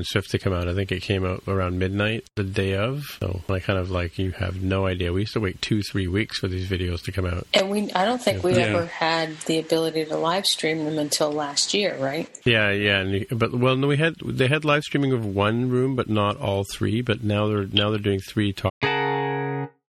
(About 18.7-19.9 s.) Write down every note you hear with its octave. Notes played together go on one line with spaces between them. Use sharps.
C#3 G#4 A#4 F#5 A5